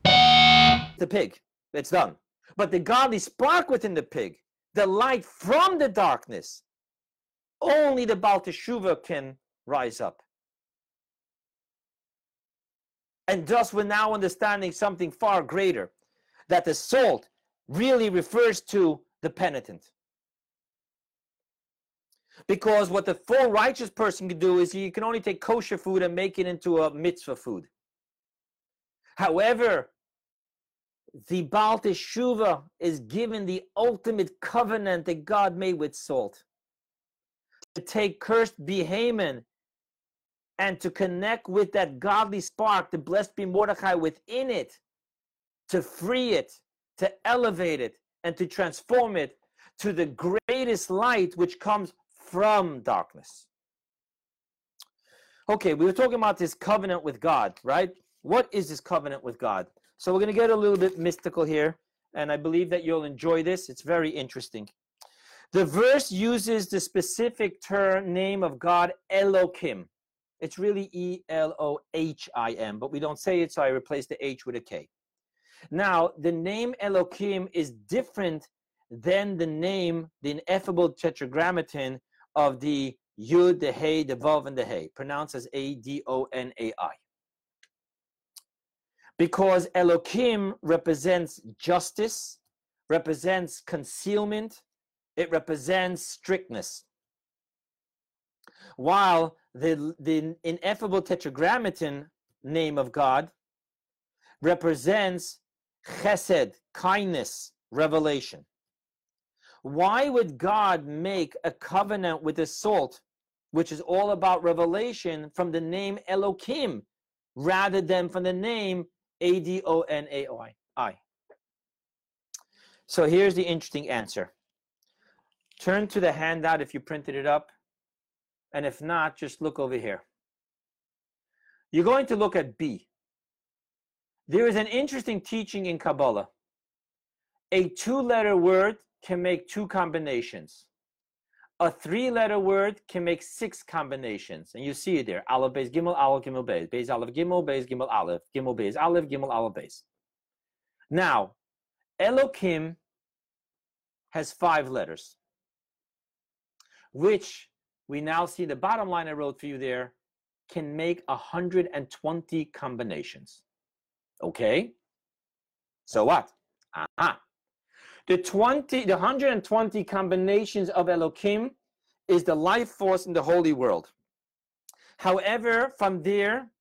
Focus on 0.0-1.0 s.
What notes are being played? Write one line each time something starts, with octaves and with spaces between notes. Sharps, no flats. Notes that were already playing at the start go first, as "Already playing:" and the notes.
D#2 F#5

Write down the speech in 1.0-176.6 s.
the pig, it's done. But the godly spark within the pig the light from the darkness only the Baal can rise up. And thus, we're now understanding something far greater that the salt really refers to the penitent. Because what the full righteous person can do is you can only take kosher food and make it into a mitzvah food. However, the Baal Teshuva is given the ultimate covenant that God made with salt. To take cursed be Haman and to connect with that godly spark, the blessed be Mordechai within it, to free it, to elevate it, and to transform it to the greatest light which comes from darkness. Okay, we were talking about this covenant with God, right? What is this covenant with God? So we're going to get a little bit mystical here, and I believe that you'll enjoy this. It's very interesting. The verse uses the specific term name of God, Elohim. It's really E L O H I M, but we don't say it, so I replace the H with a K. Now, the name Elohim is different than the name, the ineffable tetragrammaton of the Yud, the Hey, the Vav, and the Hey, pronounced as A D O N A I. Because Elohim represents justice, represents concealment, it represents strictness. While the, the ineffable tetragrammaton name of God represents chesed, kindness, revelation. Why would God make a covenant with the salt, which is all about revelation, from the name Elohim rather than from the name A D O N A I? So here's the interesting answer. Turn to the handout if you printed it up. And if not, just look over here. You're going to look at B. There is an interesting teaching in Kabbalah. A two letter word can make two combinations. A three letter word can make six combinations. And you see it there. Aleph, Beis, Gimel, Aleph, Gimel, Beis. Beis, Aleph, Gimel, Beis, Gimel, Aleph. Gimel, Beis, Aleph, Gimel, Aleph, Beis. Now, Elohim has five letters, which we now see the bottom line I wrote for you there can make 120 combinations. Okay? So what? Aha. The 20, the 120 combinations of Elohim is the life force in the holy world. However, from there,